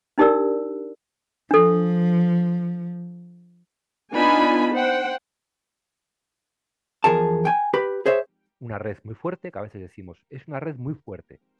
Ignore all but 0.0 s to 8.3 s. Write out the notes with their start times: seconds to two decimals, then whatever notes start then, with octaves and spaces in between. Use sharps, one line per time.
0.18 D4 D#4 G4 A#4 D5 E6
1.51 F3 D4 A4
4.13 B3 D4 D#4 F4 G#5 B5
4.73 C5 F#5 G5
7.04 E2 F3 G#4 A#4 A5
7.45 G5 G#5
7.74 G4 B4 B5
8.06 G#4 C5 C#5 E5